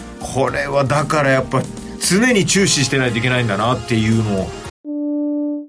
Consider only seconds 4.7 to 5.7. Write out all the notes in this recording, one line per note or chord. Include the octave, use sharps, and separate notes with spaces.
D4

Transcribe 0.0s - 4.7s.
これはだからやっぱ常に注視してないといけないんだなっていうのを